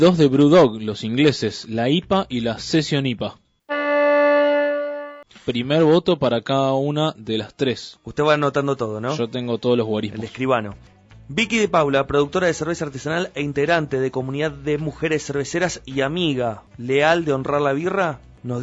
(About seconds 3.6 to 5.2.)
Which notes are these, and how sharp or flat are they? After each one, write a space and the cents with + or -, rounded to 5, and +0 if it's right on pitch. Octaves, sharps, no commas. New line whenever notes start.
D4 -20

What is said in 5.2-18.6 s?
Primer voto para cada una de las tres. Usted va anotando todo, ¿no? Yo tengo todos los guarismos. El escribano. Vicky de Paula, productora de cerveza artesanal e integrante de comunidad de mujeres cerveceras y amiga leal de honrar la birra, nos